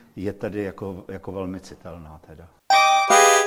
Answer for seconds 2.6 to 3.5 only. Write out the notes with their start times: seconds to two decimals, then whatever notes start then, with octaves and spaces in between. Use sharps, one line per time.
2.70 D#5 G5 D6
3.10 G4 G#4 B4 D#5 F5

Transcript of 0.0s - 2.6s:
je tedy jako, jako velmi citelná. Teda.